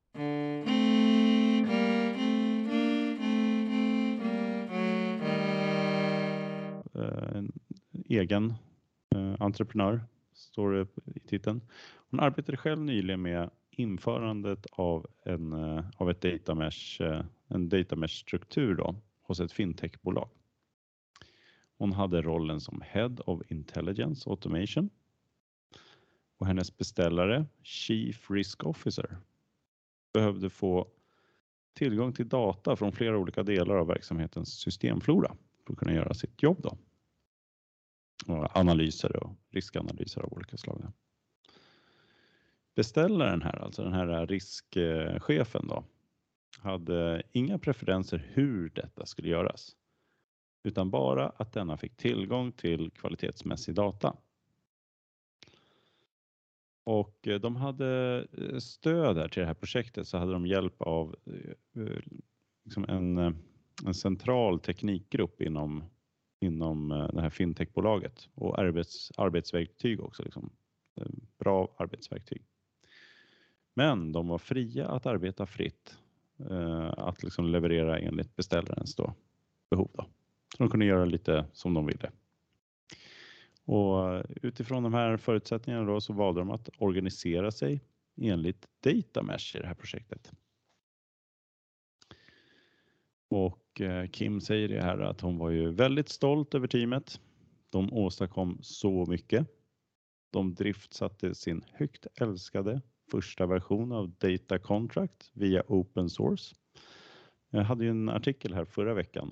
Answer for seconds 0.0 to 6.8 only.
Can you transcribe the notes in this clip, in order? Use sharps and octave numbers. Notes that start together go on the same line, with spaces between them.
D3
A3 C4
G3 A#3
A3 C4
A#3 D4
A3 C4
A3 C4
G3 A#3
F#3 A3
D#3 G3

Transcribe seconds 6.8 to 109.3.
eh, en egen eh, entreprenör, står det i titeln. Hon arbetade själv nyligen med införandet av en, av ett data mesh, en data mesh struktur då, hos ett fintechbolag. Hon hade rollen som Head of Intelligence Automation och hennes beställare, Chief Risk Officer, behövde få tillgång till data från flera olika delar av verksamhetens systemflora för att kunna göra sitt jobb. Då. Och analyser och riskanalyser av olika slag. Beställaren här, alltså den här riskchefen då, hade inga preferenser hur detta skulle göras, utan bara att denna fick tillgång till kvalitetsmässig data. Och eh, de hade eh, stöd här till det här projektet så hade de hjälp av eh, liksom en, en central teknikgrupp inom, inom det här fintechbolaget och arbets, arbetsverktyg också. Liksom. Bra arbetsverktyg. Men de var fria att arbeta fritt, att liksom leverera enligt beställarens då, behov. Då. Så de kunde göra lite som de ville. Och utifrån de här förutsättningarna då så valde de att organisera sig enligt Datamesh i det här projektet. Och eh, Kim säger det här att hon var ju väldigt stolt över teamet. De åstadkom så mycket. De driftsatte sin högt älskade första version av Data Contract via Open Source. Jag hade ju en artikel här förra veckan